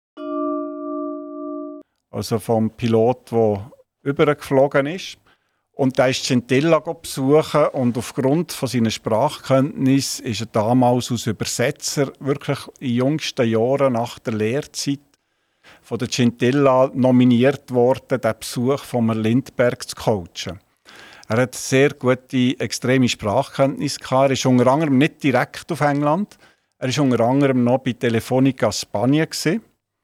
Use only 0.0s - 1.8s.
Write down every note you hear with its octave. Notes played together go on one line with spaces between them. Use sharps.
D4 F4 D#5 D6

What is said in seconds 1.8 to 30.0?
also vom Pilot, der übergeflogen ist. Und da ist Centilla besuchen und aufgrund von seiner Sprachkenntnis ist er damals als Übersetzer wirklich in jüngsten Jahren nach der Lehrzeit von der Centilla nominiert worden, den Besuch von Lindberg zu coachen. Er hat sehr gute, extreme Sprachkenntnis gehabt. Er ist unter anderem nicht direkt auf England. Er ist unter anderem noch bei Telefonica Spanien gewesen.